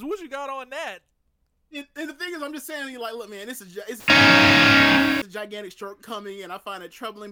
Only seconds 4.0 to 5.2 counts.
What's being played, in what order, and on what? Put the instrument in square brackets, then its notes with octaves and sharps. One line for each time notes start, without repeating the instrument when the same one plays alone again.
[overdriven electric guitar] C#4 D#4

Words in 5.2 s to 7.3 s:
a gigantic shortcoming, and I find it troubling.